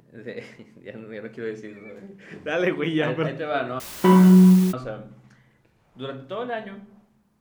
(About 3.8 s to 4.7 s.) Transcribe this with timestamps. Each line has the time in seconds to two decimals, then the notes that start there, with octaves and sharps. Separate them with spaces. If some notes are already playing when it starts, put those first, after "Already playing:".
4.04 F#3 F#4 B5